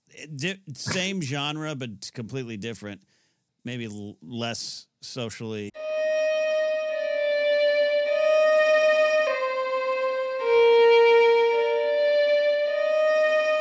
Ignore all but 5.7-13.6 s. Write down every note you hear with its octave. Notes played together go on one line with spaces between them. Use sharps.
D#5
D5
D#5
C5
A#4
D5
D#5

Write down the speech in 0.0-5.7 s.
di- same genre, but completely different. Maybe l- less socially.